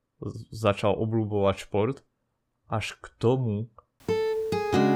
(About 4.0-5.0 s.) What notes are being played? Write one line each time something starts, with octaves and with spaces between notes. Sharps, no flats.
A4
G#4
C#3 G#3 D4 F#4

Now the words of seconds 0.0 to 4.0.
začal obľúbovať šport, až k tomu,